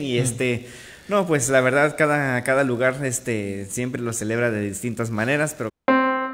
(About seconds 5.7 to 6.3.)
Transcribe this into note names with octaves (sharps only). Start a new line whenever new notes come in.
C4